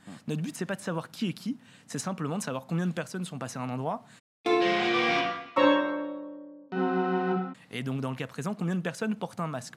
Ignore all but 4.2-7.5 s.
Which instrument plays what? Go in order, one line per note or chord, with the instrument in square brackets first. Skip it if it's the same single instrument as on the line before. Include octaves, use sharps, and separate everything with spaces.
[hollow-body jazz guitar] F4 [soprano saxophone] A4
[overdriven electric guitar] F3 G#3 [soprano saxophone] C5
[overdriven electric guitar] A#2 A#3 [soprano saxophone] F#5
[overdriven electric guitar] D#3 A#3 [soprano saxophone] B4 [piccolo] D6
[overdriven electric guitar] F#2 B3 [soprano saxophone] F5
[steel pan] D4 C5 C#5 A#5 C#6 E6
[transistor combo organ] F#3 [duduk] C4